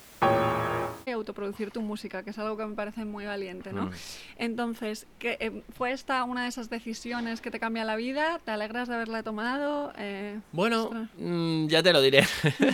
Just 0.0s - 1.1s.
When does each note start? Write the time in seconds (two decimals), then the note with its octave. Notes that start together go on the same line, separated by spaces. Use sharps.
0.22 E1 A1 A#2 C#5 G5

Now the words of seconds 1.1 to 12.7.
y autoproducir tu música, que es algo que me parece muy valiente, ¿no? Mm. Entonces, ¿qué, eh, ¿fue esta una de esas decisiones que te cambia la vida? ¿Te alegras de haberla tomado? Eh, Bueno, ostras. mm, ya te lo diré